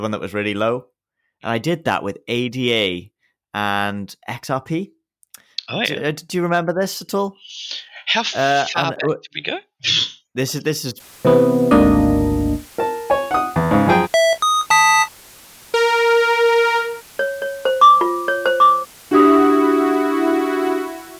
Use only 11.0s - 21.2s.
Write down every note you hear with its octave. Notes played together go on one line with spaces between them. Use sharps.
C3 E3 B3
G#1 D2 A#3 D4 D#5
A#4 A5
C#5 G#5
F#5 D#6
E2
G#2 C#3
F#2 F3 G#4 G5 A#5
E5
D#6
A5 D#6 B6
A#4
C#5
C#5
C5
D6
F4
C#5
C5
D6
D4 E4 F#4 G4 D#6